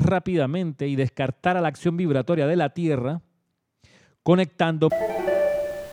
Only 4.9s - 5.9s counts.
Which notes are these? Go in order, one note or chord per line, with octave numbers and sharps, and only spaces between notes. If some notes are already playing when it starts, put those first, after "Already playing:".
E5
A4
G5
F#4
D5